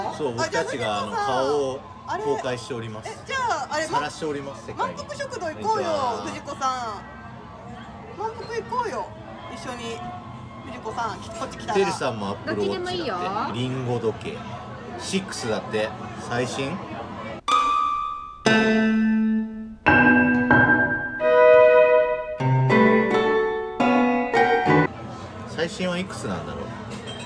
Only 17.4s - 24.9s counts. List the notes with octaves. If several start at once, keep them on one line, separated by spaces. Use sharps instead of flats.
D6 D#6
A3
B3 G6 E7
G6
B4 D#5
C3
G3 A3 B4
F#4 A4
B3 C#4 F5
A#4 F#5 G5
F#2 D3 D#3 B4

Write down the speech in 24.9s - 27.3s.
最新はいくつなんだろう？